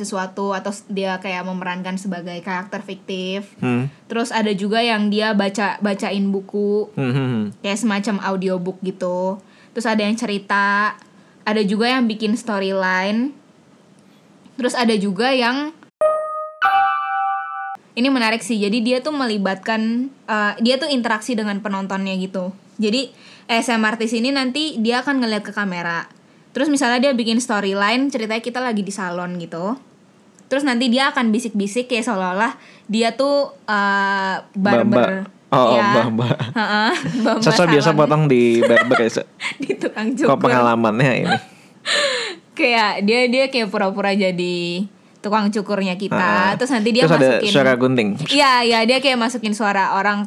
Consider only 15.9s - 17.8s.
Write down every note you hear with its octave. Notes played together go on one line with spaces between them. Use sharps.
D#5
G5 D6 E6 F#6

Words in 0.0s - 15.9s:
sesuatu atau dia kayak memerankan sebagai karakter fiktif Hmm. terus ada juga yang dia baca bacain buku hmm, hmm. kayak semacam audiobook gitu terus ada yang cerita ada juga yang bikin storyline terus ada juga yang